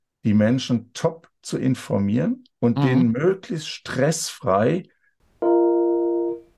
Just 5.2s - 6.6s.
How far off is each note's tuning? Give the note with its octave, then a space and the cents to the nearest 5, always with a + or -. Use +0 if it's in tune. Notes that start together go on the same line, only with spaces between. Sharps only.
F4 -30 A#4 +0 D#5 +0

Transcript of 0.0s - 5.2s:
die Menschen top zu informieren und mhm. denen möglichst stressfrei